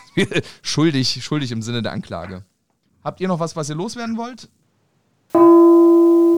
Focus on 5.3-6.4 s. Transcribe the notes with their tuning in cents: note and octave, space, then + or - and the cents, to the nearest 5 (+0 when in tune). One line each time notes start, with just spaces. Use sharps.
E4 +45 D#5 +0 G5 +0